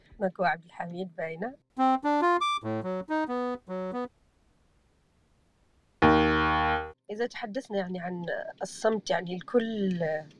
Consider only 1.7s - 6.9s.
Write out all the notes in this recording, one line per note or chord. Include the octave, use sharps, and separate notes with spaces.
C4
D4
F4
D6
A2
F#3
D#4
B3
F#3
B3
D#2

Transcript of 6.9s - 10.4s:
إذا تحدثنا يعني عن الصمت يعني الكل